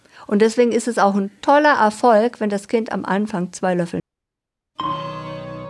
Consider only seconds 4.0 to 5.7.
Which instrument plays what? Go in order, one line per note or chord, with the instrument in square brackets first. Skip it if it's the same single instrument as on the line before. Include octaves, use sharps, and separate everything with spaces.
[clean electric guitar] B1 D#4 C6 [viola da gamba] D#3 C#5